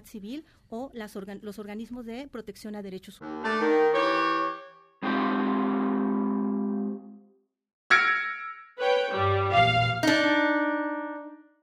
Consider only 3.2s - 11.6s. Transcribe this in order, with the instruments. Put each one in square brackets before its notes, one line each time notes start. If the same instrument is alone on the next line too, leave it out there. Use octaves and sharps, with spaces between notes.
[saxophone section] D#2
A3 D4
D#3
E3 G4 C#5
[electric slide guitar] G#3 C4 F4 G4 C5
[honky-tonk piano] E6 F6 G#6 A#6 C#7 D7
[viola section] B4 C#5 G5
[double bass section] G2 [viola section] G3
[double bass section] A#1 E2 A#2 [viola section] F5
[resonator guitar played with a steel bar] D4 D#4